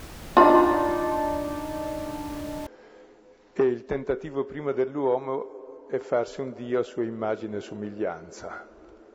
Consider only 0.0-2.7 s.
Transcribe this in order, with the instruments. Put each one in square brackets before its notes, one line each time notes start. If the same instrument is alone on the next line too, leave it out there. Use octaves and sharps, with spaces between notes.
[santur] D4 D#4 [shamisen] F4 B5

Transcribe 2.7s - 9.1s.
e il tentativo prima dell'uomo è farsi un Dio a sua immagine e somiglianza.